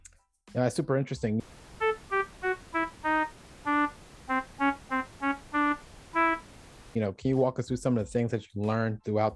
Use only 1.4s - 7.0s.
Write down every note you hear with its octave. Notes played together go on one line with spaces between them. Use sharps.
A4
G4
F#4
E4
D#4
D4
C4
C#4
C4
C#4
D4
E4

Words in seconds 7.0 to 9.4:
You know, can you walk us through some of the things that you learned throughout